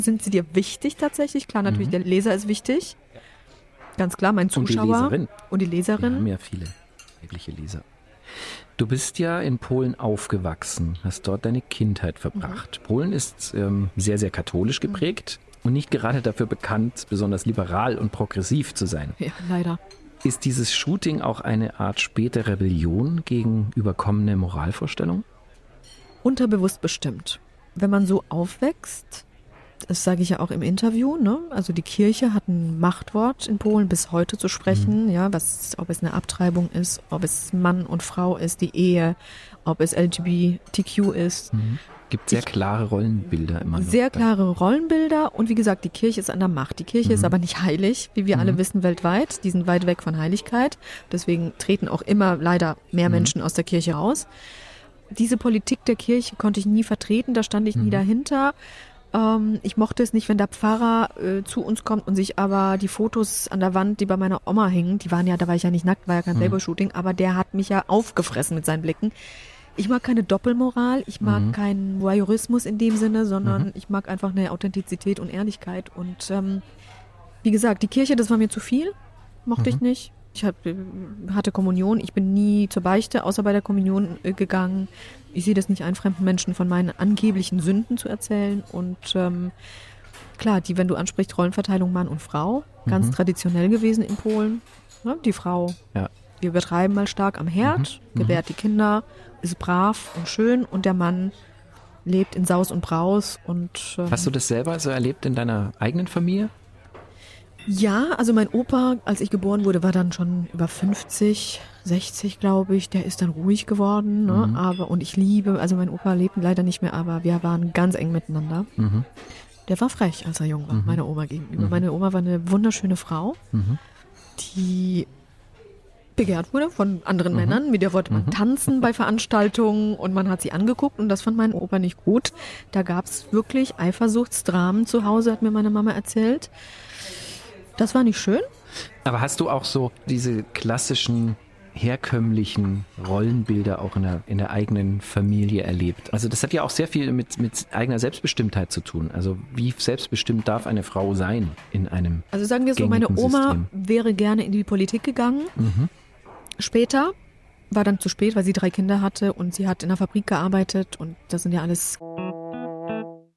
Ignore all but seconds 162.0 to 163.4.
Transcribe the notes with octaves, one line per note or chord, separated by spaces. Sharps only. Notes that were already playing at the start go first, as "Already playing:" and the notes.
Already playing: E3
F#3
B3
A3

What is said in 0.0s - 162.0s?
Sind sie dir wichtig tatsächlich? Klar, natürlich, der Leser ist wichtig. Ganz klar, mein Mhm. Und die Zuschauer Leserin. und die Wir Leserin. haben ja viele weibliche Leser. Du bist ja in Polen aufgewachsen, hast dort deine Kindheit verbracht. Polen ist ähm, sehr, sehr katholisch geprägt und nicht gerade dafür bekannt, besonders liberal und progressiv zu sein. Ja, leider. Ist dieses Shooting auch eine Art späte Rebellion gegen überkommene Moralvorstellungen? Unterbewusst bestimmt. Wenn man so aufwächst, das sage ich ja auch im Interview, ne? Also die Kirche hat ein Machtwort in Polen bis heute zu sprechen, ja, was, ob es eine Abtreibung ist, ob es Mann und Frau ist, die Ehe, ob es LGBTQ ist. Gibt sehr klare Rollenbilder immer noch. Sehr klare Rollenbilder und wie gesagt, die Kirche ist an der Macht. Die Kirche ist aber nicht heilig, wie wir alle wissen weltweit. Die sind weit weg von Heiligkeit. Deswegen treten auch immer leider mehr Menschen aus der Kirche raus. Diese Politik der Kirche konnte ich nie vertreten, da stand ich nie dahinter. Ähm, ich mochte es nicht, wenn der Pfarrer äh, zu uns kommt und sich aber die Fotos an der Wand, die bei meiner Oma hingen, die waren ja, da war ich ja nicht nackt, war ja kein Playboy-Shooting, aber der hat mich ja aufgefressen mit seinen Blicken. Ich mag keine Doppelmoral, ich mag keinen Voyeurismus in dem Sinne, sondern ich mag einfach eine Authentizität und Ehrlichkeit. Und ähm, wie gesagt, die Kirche, das war mir zu viel, mochte ich nicht. Ich hab, äh, hatte Kommunion, ich bin nie zur Beichte, außer bei der Kommunion äh, gegangen. Ich sehe das nicht ein, fremden Menschen von meinen angeblichen Sünden zu erzählen. Und ähm, klar, die, wenn du ansprichst, Rollenverteilung Mann und Frau, ganz traditionell gewesen in Polen. Ne? Die Frau Ja. Wir übertreiben mal stark am Herd, gebärt die Kinder, ist brav und schön und der Mann lebt in Saus und Braus und ähm, Hast du das selber so erlebt in deiner eigenen Familie? ja, also mein Opa, als ich geboren wurde, war dann schon über 50, 60, glaube ich. Der ist dann ruhig geworden, ne? aber und ich liebe, also mein Opa lebt leider nicht mehr, aber wir waren ganz eng miteinander. Der war frech, als er jung war, meiner Oma gegenüber. Meine Oma war eine wunderschöne Frau, die begehrt wurde von anderen Männern. Mit der wollte man tanzen bei Veranstaltungen und man hat sie angeguckt und das fand mein Opa nicht gut. Da gab's wirklich Eifersuchtsdramen zu Hause, hat mir meine Mama erzählt. Das war nicht schön. Aber hast du auch so diese klassischen herkömmlichen Rollenbilder auch in der, in der eigenen Familie erlebt? Also das hat ja auch sehr viel mit, mit eigener Selbstbestimmtheit zu tun. Also wie selbstbestimmt darf eine Frau sein in einem Also sagen wir so, meine Oma System? wäre gerne in die Politik gegangen. Später war dann zu spät, weil sie drei Kinder hatte und sie hat in der Fabrik gearbeitet und das sind ja alles